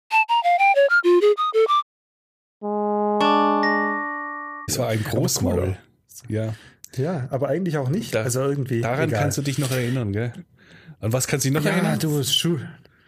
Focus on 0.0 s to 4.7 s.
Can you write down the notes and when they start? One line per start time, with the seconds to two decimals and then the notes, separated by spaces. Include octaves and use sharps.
0.12 A5
0.29 A#5
0.43 F5
0.59 G5
0.75 C#5
0.90 F6
1.04 F4
1.21 G#4
1.37 D#6
1.54 A4
1.68 D6
2.64 G#3
3.21 D4 C#6 D6
3.63 A#6